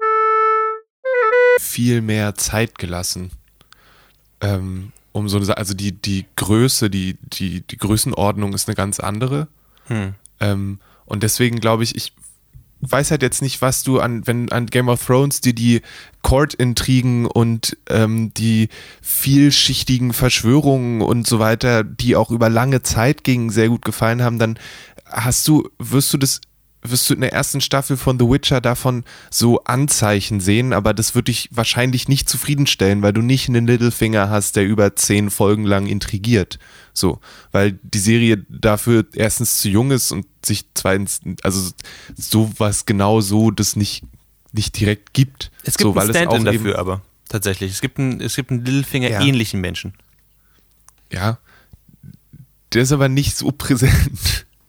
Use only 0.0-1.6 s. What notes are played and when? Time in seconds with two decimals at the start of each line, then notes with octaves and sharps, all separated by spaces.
0.01 A4
1.05 C5
1.14 B4
1.22 A4
1.32 B4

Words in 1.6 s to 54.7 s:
viel mehr Zeit gelassen. Ähm, um so eine, also die, die Größe, die, die, die Größenordnung ist eine ganz andere. Hm. Ähm, und deswegen glaube ich, ich weiß halt jetzt nicht, was du an, wenn an Game of Thrones dir die Court-Intrigen und ähm, die vielschichtigen Verschwörungen und so weiter, die auch über lange Zeit gingen, sehr gut gefallen haben, dann hast du, wirst du das wirst du in der ersten Staffel von The Witcher davon so Anzeichen sehen, aber das wird dich wahrscheinlich nicht zufriedenstellen, weil du nicht einen Littlefinger hast, der über zehn Folgen lang intrigiert. So, weil die Serie dafür erstens zu jung ist und sich zweitens, also sowas genau so das nicht, nicht direkt gibt. Es gibt so, einen Stand-in dafür aber, tatsächlich. Es gibt einen, es gibt einen Littlefinger-ähnlichen ja. Menschen. Ja, der ist aber nicht so präsent